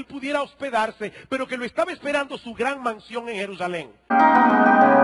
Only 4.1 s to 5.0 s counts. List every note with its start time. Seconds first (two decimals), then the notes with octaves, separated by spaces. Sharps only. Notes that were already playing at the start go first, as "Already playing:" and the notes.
Already playing: G#3 A#3 C#4 G4
4.19 D#4
4.35 B3
4.50 G#3
4.66 G4
4.81 C#3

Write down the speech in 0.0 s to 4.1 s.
él pudiera hospedarse, pero que lo estaba esperando su gran mansión en Jerusalén.